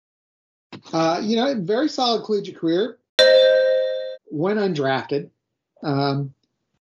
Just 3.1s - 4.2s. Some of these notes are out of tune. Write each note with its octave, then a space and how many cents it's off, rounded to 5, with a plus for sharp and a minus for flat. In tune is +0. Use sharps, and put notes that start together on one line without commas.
C5 -5 D#5 +0